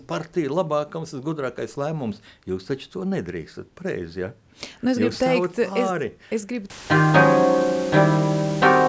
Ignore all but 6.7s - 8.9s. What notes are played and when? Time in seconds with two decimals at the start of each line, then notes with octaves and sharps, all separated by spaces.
6.90 D#3 F4 G4
7.14 F3 F#3 G#3 C#4 D#4
7.92 D#3 G3 E4
8.62 C4 D#4 F#4 G4 A4 A#4